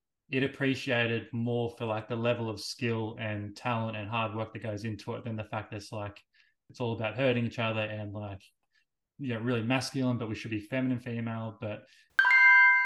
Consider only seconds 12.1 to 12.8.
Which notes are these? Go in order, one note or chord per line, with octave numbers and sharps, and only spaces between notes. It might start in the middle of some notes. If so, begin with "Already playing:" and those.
G6
B5
C7